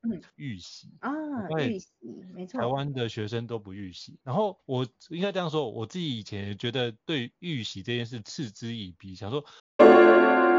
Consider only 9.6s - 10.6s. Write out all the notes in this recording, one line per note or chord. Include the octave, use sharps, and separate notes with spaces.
A3 C4 D4 F4 F#4 C#5